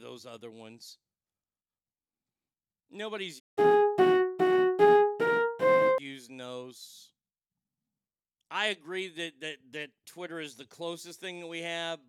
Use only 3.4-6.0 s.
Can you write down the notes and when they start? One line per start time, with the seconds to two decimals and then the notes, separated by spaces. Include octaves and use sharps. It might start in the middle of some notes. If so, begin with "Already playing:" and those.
3.59 G#4
3.99 F#4
4.40 F#4
4.80 G#4
5.20 A#4
5.61 C5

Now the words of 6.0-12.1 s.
using those. I agree that that that Twitter is the closest thing that we have,